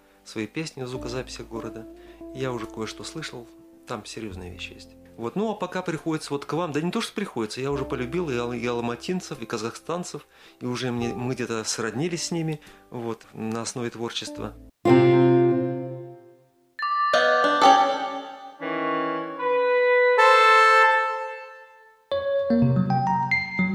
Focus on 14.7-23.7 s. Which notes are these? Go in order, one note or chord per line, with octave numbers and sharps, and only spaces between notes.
C3 C4 F4
D6 A6
B3 D#5 F5 G6
D4
C#4 G4 A4 D#6
D#3 E3 C#4
B4
A4 C5 A5
C#5
A#3
C3
F#3
G5
A#5
C7
F#3